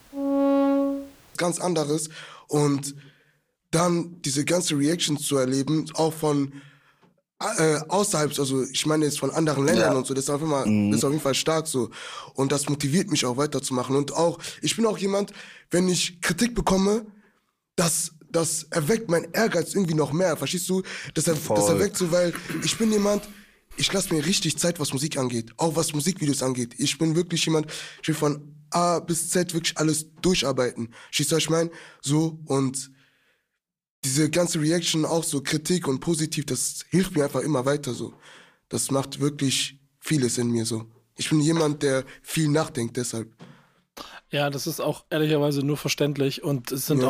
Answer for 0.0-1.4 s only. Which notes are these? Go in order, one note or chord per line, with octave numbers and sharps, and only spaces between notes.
C#4